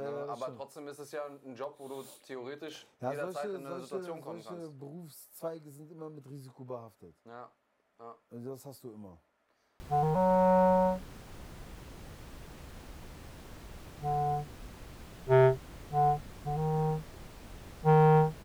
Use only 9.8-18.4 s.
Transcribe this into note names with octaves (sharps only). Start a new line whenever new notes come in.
D3
D#3
F#3
D3
C3
D3
D3
D#3
D#3